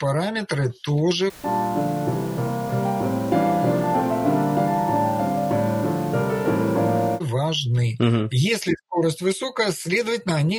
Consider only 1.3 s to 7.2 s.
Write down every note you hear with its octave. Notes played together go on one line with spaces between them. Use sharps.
A#2 G3 D4 A5
D3 F3 A3 D4
C3 E3 G3
C3 G3 A#3
C3 G3 A#3
G5
A2 G3 C4
E3 G3 D4 F5
C3 F3 A#3 D4
A5
A#2 A3 C4 G5
E5
D3 G3 A#3 D4 D5
E3 G3 D4 F5
A5
A#5
A2 G3 D4 A5
G5
D3 G3 C4 F5
D5
A2 G3 D4
D3 F3 A3
C3 G3 D4 A#4
A4
A2 E3 G3 C4 A#4
A2 F3 A#3 D4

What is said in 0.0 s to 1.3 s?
параметры тоже